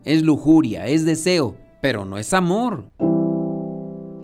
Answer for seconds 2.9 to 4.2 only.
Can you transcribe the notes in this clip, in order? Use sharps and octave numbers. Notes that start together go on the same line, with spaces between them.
E3 G3 C4 E4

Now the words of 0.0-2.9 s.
es lujuria, es deseo. Pero no es amor,